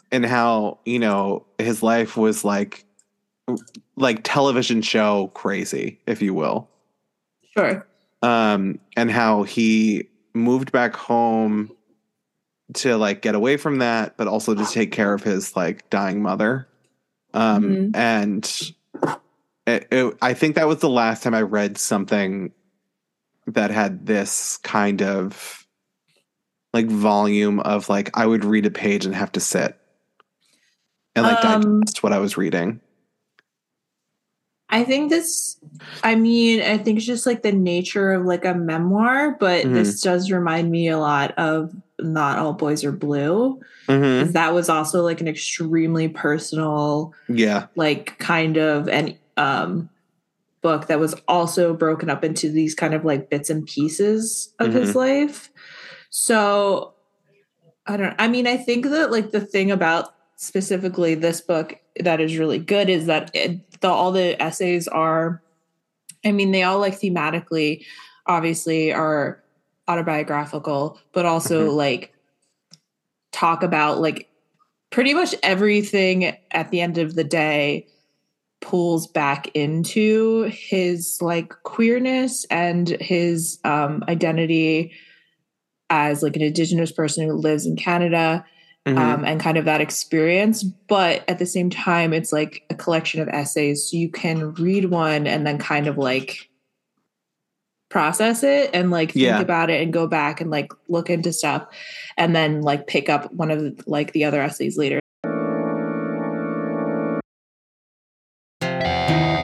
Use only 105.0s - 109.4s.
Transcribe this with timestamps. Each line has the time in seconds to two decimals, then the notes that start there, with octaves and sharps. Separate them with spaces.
105.24 E3 A3 A#3 C#4 D4
108.61 C3 F3
108.81 E5 F#5
109.08 D#3 D#4 E4 D#5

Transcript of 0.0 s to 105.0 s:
and how, you know, his life was like like television show crazy, if you will Sure. um, and how he moved back home to like get away from that, but also to take care of his like dying mother. Um, Mhm. And it, it, I think that was the last time I read something that had this kind of like volume of like I would read a page and have to sit and like Um, digest what I was reading. I think this, I mean, I think it's just like the nature of like a memoir, but Mhm. this does remind me a lot of Not All Boys Are Blue. Mhm. 'cause That was also like an extremely personal, Yeah. like kind of an um book that was also broken up into these kind of like bits and pieces of his life. So I don't I mean, I think that like the thing about specifically this book that is really good is that it, the, all the essays are I mean, they all like thematically obviously are autobiographical, but also Mhm. like talk about like pretty much everything at the end of the day pulls back into his like queerness and his um identity as like an indigenous person who lives in Canada Mhm. um, and kind of that experience. But at the same time, it's like a collection of essays. So you can read one and then kind of like process it and like think Yeah. about it and go back and like look into stuff and then like pick up one of like the other essays later.